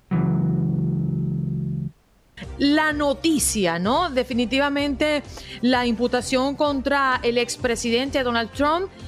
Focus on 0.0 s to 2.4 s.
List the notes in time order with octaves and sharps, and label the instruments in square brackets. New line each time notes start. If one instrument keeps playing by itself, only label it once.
[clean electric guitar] C#2 A2 E3 F#3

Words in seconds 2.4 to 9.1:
la noticia, ¿no? Definitivamente la imputación contra el expresidente Donald Trump